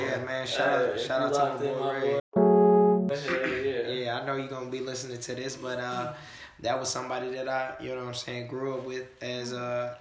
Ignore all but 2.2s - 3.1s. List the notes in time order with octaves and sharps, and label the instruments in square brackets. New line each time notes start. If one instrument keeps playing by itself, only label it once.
[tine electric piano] F#3 A3 [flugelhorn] G#4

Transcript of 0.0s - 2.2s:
Yeah, man. Shout out, Hey, shout out to my boy.